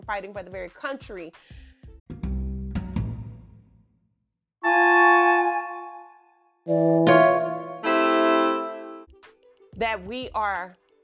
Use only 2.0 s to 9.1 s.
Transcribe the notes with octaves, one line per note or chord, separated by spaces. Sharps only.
A#3
C2
F#3
A1
F4 F#5 G#5 A5 C#6
E3 D5
F4 C#5 E5
A3 C4 E4 G4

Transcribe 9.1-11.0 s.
that we are